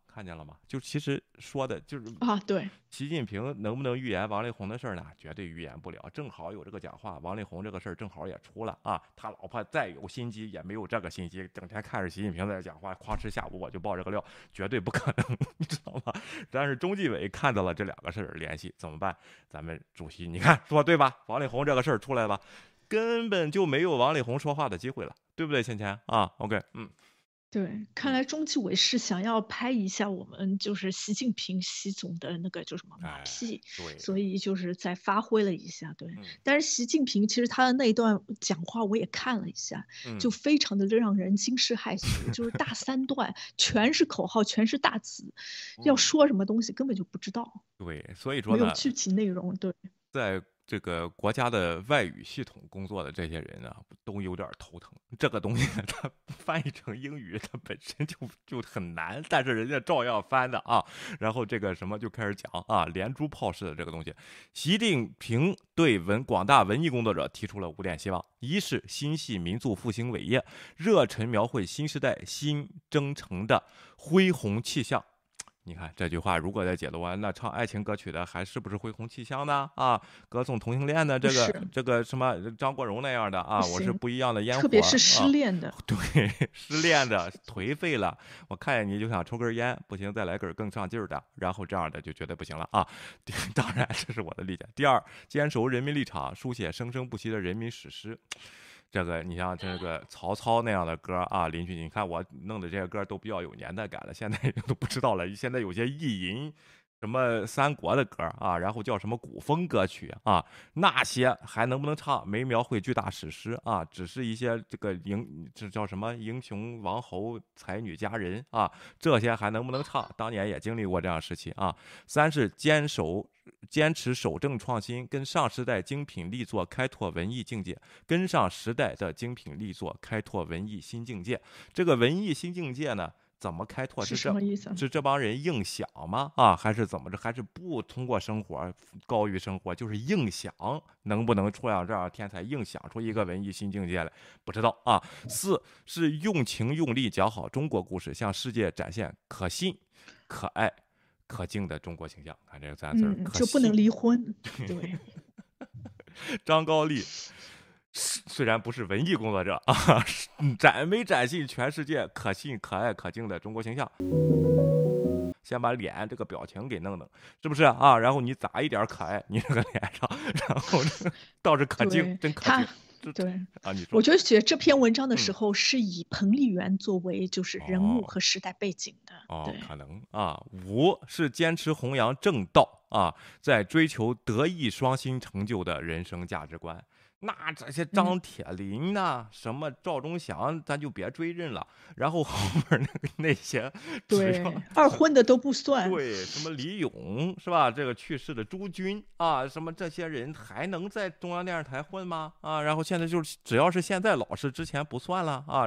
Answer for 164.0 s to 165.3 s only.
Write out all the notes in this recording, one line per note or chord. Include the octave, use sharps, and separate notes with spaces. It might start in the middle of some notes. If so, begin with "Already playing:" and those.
Already playing: F#2
D#3 B4
F2 A#4
D#3 B4
C#5
B3
B4
F#3 B4
F2 D#5